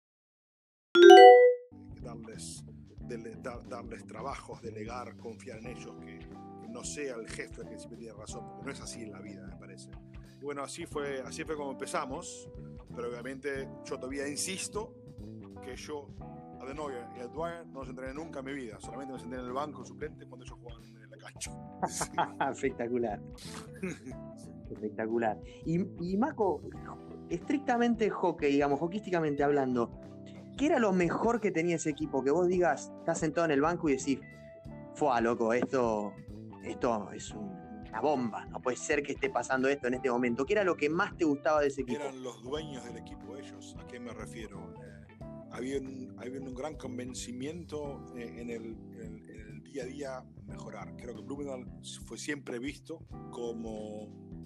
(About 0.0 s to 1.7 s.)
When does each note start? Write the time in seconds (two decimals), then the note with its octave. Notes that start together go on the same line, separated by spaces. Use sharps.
0.95 F4
1.02 G4
1.10 F#5
1.17 B4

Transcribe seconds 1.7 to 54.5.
darles, darles trabajos, delegar, confiar en ellos, que no sea el jefe el que siempre tiene razón, porque no es así en la vida, me parece. Y bueno, así fue, así fue como empezamos, pero obviamente yo todavía insisto que yo a De y a Dwyer no los entrené nunca en mi vida, solamente me senté en el banco suplente cuando ellos jugaban en la cancha. Espectacular. Espectacular. Y, y Maco, estrictamente hockey, digamos, hockeyísticamente hablando, ¿qué era lo mejor que tenía ese equipo? Que vos digas, estás sentado en el banco y decís, fue loco, esto esto es una bomba, no puede ser que esté pasando esto en este momento. ¿Qué era lo que más te gustaba de ese equipo? Eran los dueños del equipo ellos, ¿a qué me refiero? Eh, había, un, había, un, gran convencimiento eh, en el, día a día mejorar. Creo que Blumenthal fue siempre visto como,